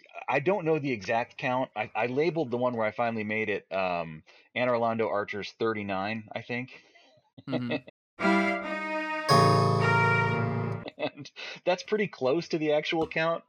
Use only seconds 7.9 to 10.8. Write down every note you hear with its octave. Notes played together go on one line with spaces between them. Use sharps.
G3 E4 F5
D#4
A1 C#3 C#5
A#4
A#2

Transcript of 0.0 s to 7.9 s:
i don't know the exact count. I i labeled the one where i finally made it um Anor Londo archers 39 i think Mm-hmm.